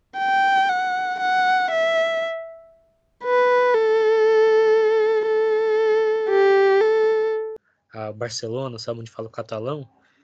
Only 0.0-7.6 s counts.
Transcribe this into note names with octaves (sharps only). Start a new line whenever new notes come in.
G5
F#5
F#5
E5
B4
A4
A4
G4
A4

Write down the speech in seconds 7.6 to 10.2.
a Barcelona, sabe, onde fala o catalão.